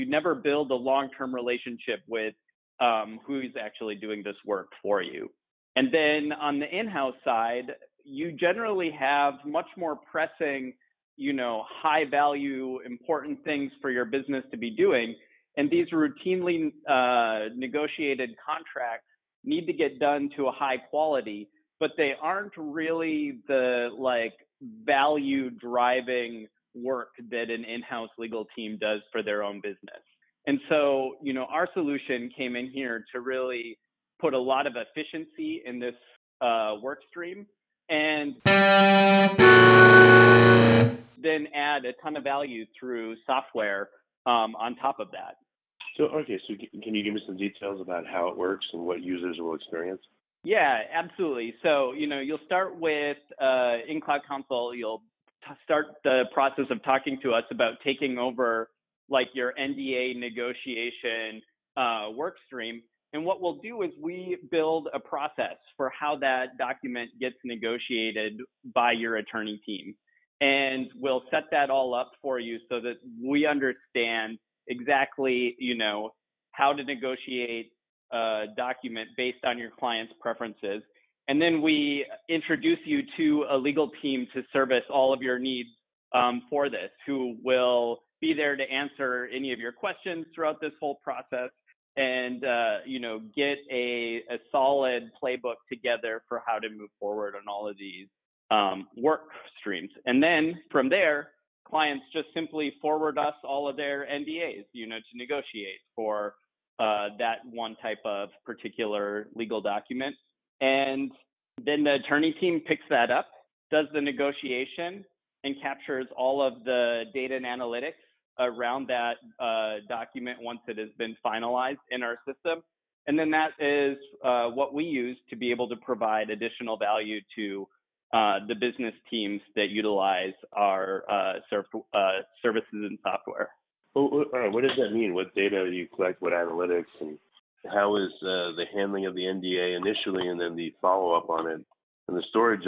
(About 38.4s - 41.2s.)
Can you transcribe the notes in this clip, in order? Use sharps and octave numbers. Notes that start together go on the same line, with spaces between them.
G3
A#2 F#4 A4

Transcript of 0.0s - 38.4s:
never build a long term relationship with um, who's actually doing this work for you. And then on the in-house side, you generally have much more pressing, you know, high value, important things for your business to be doing. And these routinely uh, negotiated contracts need to get done to a high quality, but they aren't really the like value driving work that an in-house legal team does for their own business. And so, you know, our solution came in here to really put a lot of efficiency in this uh, work stream and